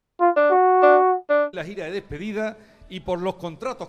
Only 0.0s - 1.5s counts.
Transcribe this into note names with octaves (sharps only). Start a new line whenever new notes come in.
F4
D4
F#4
D4
D4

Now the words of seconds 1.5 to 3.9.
la gira de despedida y por los contratos